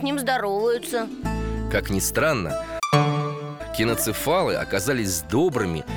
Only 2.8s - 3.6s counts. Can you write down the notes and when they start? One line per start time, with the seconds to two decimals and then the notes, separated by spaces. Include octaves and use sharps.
2.83 D6
2.93 D3 C#6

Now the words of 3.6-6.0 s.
киноцефалы оказались добрыми